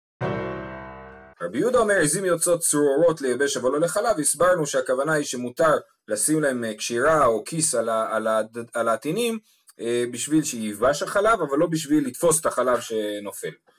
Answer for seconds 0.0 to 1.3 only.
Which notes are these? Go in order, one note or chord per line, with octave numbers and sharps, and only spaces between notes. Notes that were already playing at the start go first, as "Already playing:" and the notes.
C2 F#4 C5 D5 E5 G6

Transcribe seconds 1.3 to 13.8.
רבי יהודה אומר עזים יוצאות צרורות לייבש אבל לא לחלב, הסברנו שהכוונה היא שמותר לשים להם אה, קשירה או כיס על, על, על העטינים בשביל שייבש החלב, אבל לא בשביל לתפוס את החלב שנופל,